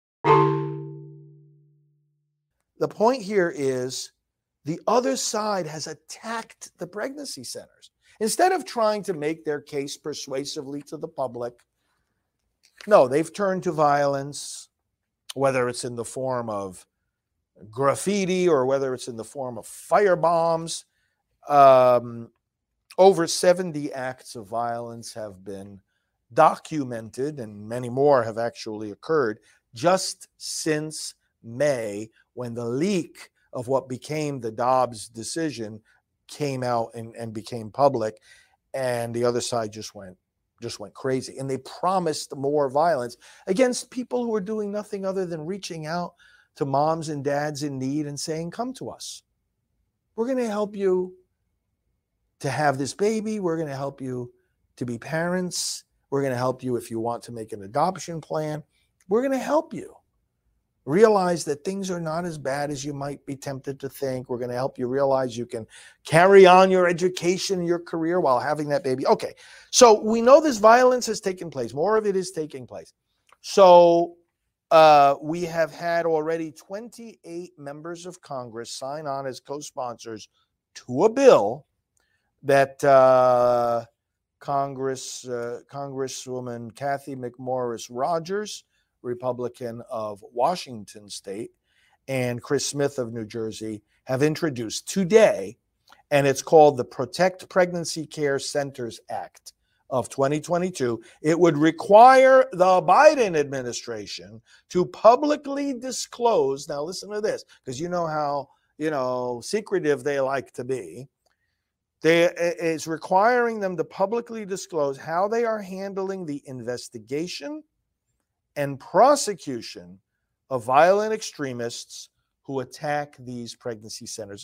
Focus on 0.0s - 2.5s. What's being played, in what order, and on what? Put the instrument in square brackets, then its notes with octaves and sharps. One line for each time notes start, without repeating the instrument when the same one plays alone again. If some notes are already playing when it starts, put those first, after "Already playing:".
[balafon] D3 E4 G4 A4 A5 C6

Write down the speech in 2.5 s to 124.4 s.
the point here is the other side has attacked the pregnancy centers. Instead of trying to make their case persuasively to the public, no, they've turned to violence, whether it's in the form of graffiti or whether it's in the form of fire bombs um, over 70 acts of violence have been documented, and many more have actually occurred just since May when the leak of what became the Dobbs decision came out and, and became public. And the other side just went just went crazy. And they promised more violence against people who are doing nothing other than reaching out to moms and dads in need and saying, Come to us. We're going to help you to have this baby. We're going to help you to be parents. We're going to help you if you want to make an adoption plan. We're going to help you. Realize that things are not as bad as you might be tempted to think. We're going to help you realize you can carry on your education, your career while having that baby. Okay, so we know this violence has taken place. More of it is taking place. So uh, we have had already 28 members of Congress sign on as co sponsors to a bill that uh, Congress, uh, Congresswoman Cathy McMorris Rodgers, Republican of Washington State, and Chris Smith of New Jersey have introduced today, and it's called the Protect Pregnancy Care Centers Act of 2022. It would require the Biden administration to publicly disclose. Now, listen to this, because you know how you know secretive they like to be. They uh, is requiring them to publicly disclose how they are handling the investigation and prosecution of violent extremists who attack these pregnancy centers.